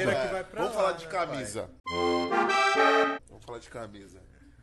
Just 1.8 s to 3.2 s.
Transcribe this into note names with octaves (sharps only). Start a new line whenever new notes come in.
F2 C6
G#3 A#3 F4 G4
G4 E5 D6 E6 G6
C#4 A4 D#5 E5 G5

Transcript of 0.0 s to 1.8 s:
primeira que vai pra Vamos falar de né, camisa.